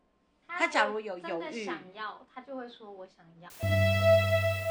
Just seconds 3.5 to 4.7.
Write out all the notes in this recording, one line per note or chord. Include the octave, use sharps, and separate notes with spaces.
G2 E5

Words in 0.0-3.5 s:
他他假如有犹豫想要，他就会说我想要。